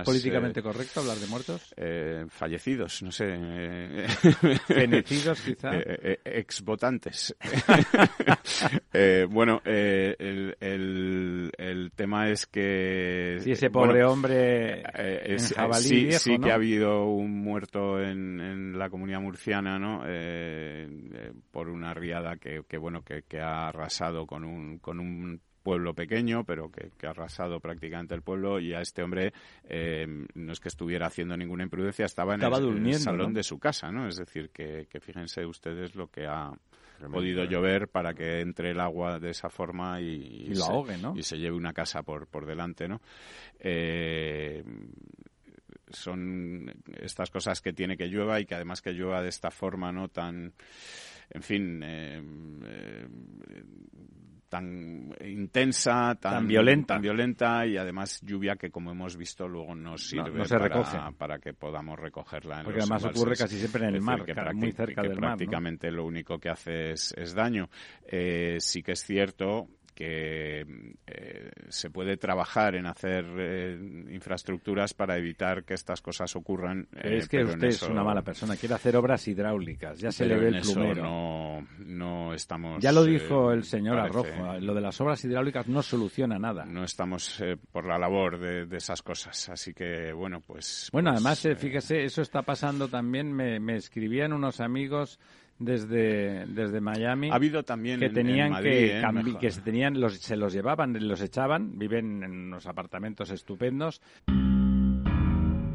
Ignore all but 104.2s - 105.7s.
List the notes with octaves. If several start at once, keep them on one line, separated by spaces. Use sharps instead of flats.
C2
F#1 D#2 G#2 C#3